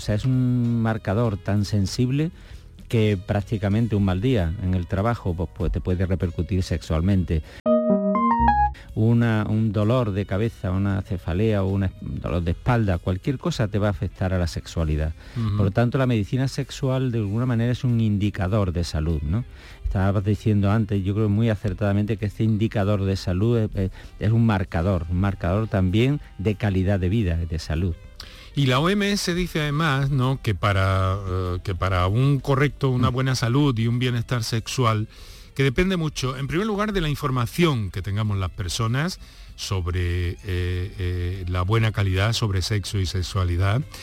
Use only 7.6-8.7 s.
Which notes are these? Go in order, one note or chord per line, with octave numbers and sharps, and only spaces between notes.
A#3 D#5
G3
A#3 C6
A#5
C2
G#5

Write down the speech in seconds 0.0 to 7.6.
O sea, es un marcador tan sensible que prácticamente un mal día en el trabajo pues, pues te puede repercutir sexualmente.